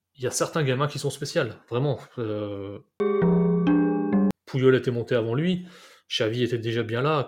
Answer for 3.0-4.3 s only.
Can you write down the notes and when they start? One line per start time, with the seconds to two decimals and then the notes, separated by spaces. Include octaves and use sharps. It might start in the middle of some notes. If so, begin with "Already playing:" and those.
Already playing: G#3 G4 G#4
3.22 F3
3.67 D4
4.13 G3